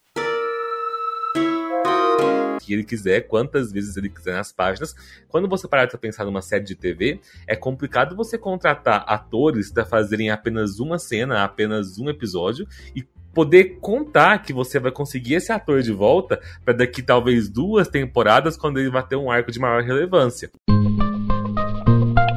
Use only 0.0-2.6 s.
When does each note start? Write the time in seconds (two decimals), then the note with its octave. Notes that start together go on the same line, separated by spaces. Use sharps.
0.16 A#4 D5 E6
1.35 E4 C#5
1.69 C5 F5
1.85 F4 F#4 A#4 G5 D#6
2.18 G#3 C#4 F5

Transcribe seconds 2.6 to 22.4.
que ele quiser, quantas vezes ele quiser nas páginas. Quando você parar para pensar numa série de TV, é complicado você contratar atores para fazerem apenas uma cena, apenas um episódio, e poder contar que você vai conseguir esse ator de volta para daqui talvez duas temporadas, quando ele vai ter um arco de maior relevância.